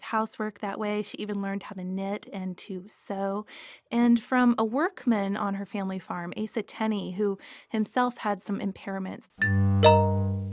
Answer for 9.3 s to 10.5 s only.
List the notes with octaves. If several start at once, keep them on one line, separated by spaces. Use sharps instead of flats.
G2 A6
A#4 D#5 A#5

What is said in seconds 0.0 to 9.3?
housework that way. She even learned how to knit and to sew. And from a workman on her family farm, Asa Tenney, who himself had some impairments